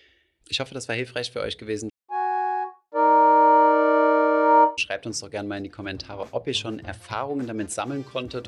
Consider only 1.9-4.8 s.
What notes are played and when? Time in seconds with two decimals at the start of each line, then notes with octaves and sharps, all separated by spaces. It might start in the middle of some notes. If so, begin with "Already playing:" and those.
2.11 F#4 G#5
2.94 D#4 A#4 D5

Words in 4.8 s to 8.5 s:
Schreibt uns doch gerne mal in die Kommentare, ob ihr schon Erfahrungen damit sammeln konntet